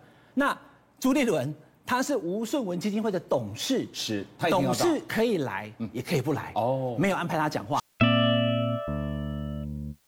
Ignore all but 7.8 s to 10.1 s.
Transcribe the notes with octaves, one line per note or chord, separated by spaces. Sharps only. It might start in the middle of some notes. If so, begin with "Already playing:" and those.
A#2 A#3 C4 D5 E5
D2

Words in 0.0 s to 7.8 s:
嗯、那朱立伦他是吴顺文基金会的董事，是，董事可以来，嗯、也可以不来。哦，没有安排他讲话。